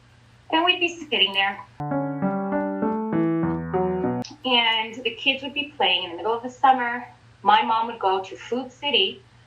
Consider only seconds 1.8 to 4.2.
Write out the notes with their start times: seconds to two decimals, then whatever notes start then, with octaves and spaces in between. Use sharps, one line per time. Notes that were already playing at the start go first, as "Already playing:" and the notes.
Already playing: D3
1.91 C#4
2.22 G3
2.52 D4
2.82 A3
3.13 E3
3.43 E2
3.73 F#3
4.04 B2